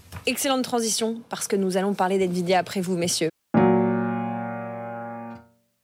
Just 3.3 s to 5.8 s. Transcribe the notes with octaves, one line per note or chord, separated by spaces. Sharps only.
A#2 F#3